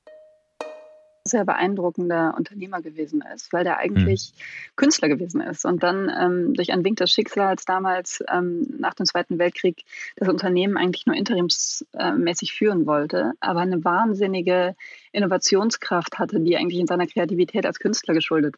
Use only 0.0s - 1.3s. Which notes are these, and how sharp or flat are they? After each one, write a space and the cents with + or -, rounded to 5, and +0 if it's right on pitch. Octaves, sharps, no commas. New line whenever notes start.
D#5 -5
D#5 -10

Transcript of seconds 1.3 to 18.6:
sehr beeindruckender Unternehmer gewesen ist, weil der eigentlich mhm. Künstler gewesen ist und dann ähm, durch ein Wink des Schicksals damals ähm, nach dem Zweiten Weltkrieg das Unternehmen eigentlich nur interimsmäßig führen wollte, aber eine wahnsinnige Innovationskraft hatte, die eigentlich in seiner Kreativität als Künstler geschuldet